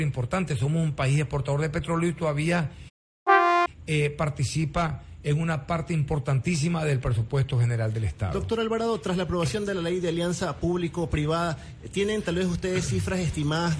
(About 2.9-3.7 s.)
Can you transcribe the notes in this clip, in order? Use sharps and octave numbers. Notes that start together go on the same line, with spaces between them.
F4 G4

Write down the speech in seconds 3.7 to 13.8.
eh, participa en una parte importantísima del presupuesto general del Estado. Doctor Alvarado, tras la aprobación de la ley de alianza público-privada, ¿tienen tal vez ustedes cifras estimadas